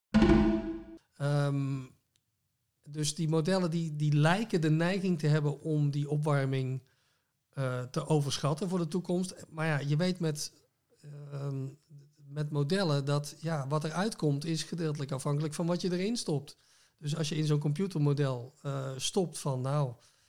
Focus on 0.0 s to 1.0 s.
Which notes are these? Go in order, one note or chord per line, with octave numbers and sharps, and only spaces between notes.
A3
F4
E4